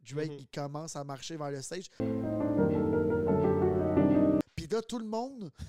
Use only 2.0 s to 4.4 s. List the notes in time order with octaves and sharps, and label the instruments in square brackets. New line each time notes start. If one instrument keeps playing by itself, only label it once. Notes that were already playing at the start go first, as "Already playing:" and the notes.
Already playing: [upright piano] A2 A3 C4
D#4
D4
F#2 D#3 G3 A#3 A#4
A4
A#4
A#4
F#2 D3 A3 A4
G4
F#4
D#4
C3 D#3 G3 D4
D#4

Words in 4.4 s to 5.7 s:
Puis là, tout le monde